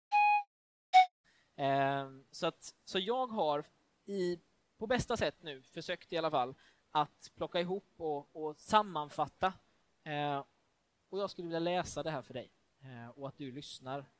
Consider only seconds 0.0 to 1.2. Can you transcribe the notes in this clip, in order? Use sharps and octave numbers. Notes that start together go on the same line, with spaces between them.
G#5
F#5